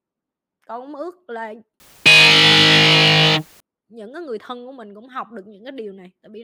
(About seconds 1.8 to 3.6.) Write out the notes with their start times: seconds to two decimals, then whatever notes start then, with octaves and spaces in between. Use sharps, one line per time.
2.06 D#3 G#5